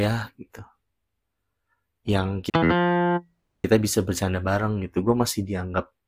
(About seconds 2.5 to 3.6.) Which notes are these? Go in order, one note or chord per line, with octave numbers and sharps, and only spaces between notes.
E3
E2
F3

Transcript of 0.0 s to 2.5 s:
ya gitu. Yang